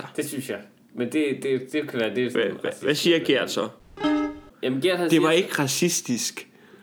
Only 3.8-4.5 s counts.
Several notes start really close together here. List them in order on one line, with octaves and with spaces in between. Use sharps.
G4 G#4 D4